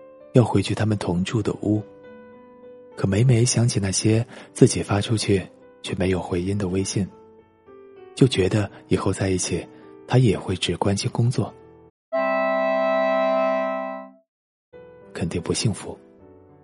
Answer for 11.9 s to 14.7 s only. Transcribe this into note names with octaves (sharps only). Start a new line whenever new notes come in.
G3 C4 E5